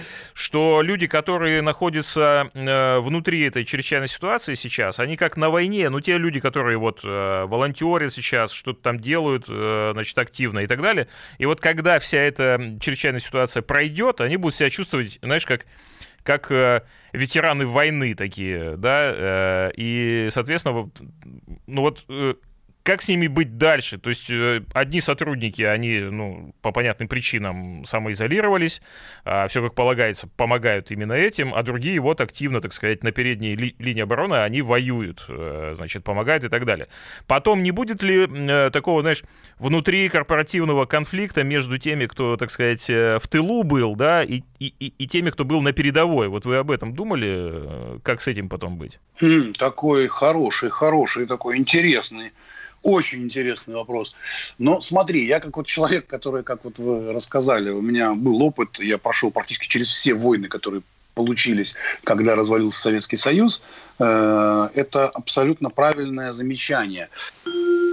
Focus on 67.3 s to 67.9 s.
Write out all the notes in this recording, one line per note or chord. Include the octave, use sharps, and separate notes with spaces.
F4